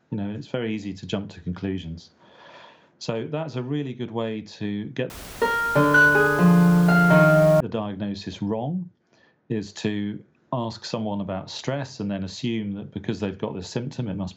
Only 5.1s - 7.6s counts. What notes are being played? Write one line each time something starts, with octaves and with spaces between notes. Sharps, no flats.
A#4
D3
F#6
G#4
F3
F5
D#3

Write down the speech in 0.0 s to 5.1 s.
You know, it's very easy to jump to conclusions. So that's a really good way to get